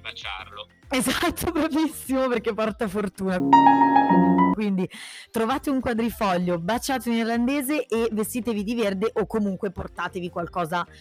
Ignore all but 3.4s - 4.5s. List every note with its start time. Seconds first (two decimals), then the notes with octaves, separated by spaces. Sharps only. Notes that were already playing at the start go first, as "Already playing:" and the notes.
Already playing: C#2 C#3 F3
3.53 A#5
3.66 G#5
3.81 A#5
3.96 G#5
4.09 F#2 F3 A#5
4.38 B5